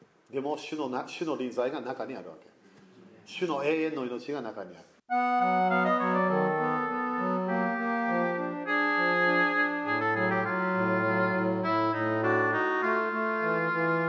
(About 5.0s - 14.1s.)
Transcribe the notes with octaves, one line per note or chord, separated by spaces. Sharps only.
B3 F#5
F#3 F#5
B3 F5
D#5
F#3 C#5
D5
D#3 A4
B3
B3
F#3
A#3 G4
A#3
F3
D4
D4 G#4
F3
D4
D4
A2 G#4
A4
F#3 G#4
G4
F#3 F4
A2
F#3
A2
A2 E4
A2 D#4
D4 F#4
D#4 F#4
A3 F4
A3
E3
E3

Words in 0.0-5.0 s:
でも主の主の臨在が中にあるわけ。主の永遠の命が中にある。